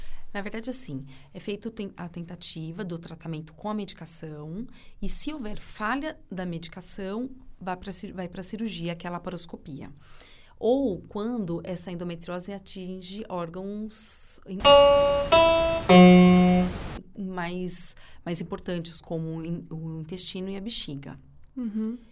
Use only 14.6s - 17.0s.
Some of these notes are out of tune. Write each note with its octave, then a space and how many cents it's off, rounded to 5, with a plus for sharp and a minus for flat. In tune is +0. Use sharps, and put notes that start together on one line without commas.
C#4 +40
E4 +0
F#3 -45